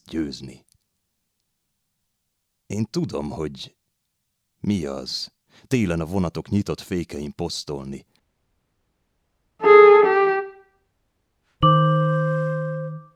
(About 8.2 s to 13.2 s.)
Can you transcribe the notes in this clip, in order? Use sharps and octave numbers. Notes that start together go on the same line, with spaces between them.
G#4 A4
G4
D#3 C5 D6 F#7